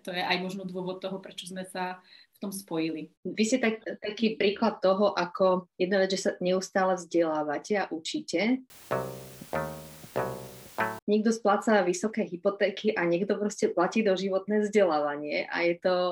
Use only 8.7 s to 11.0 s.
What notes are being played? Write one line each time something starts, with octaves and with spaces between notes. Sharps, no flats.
C2 C3 F#3
D#2 D#3 A3
C2 B2 F#3
A2 F#3 A3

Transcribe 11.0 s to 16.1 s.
Niekto spláca vysoké hypotéky a niekto proste platí do životné vzdelávanie a je to